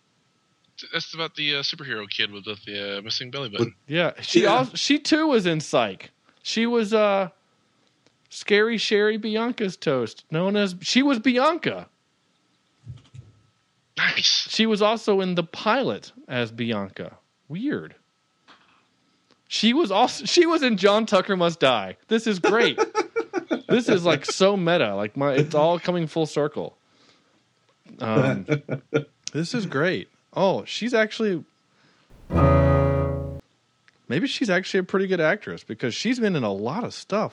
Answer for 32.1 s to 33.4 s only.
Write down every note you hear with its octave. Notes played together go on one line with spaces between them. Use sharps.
E2 C#3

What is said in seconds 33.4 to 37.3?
maybe she's actually a pretty good actress because she's been in a lot of stuff.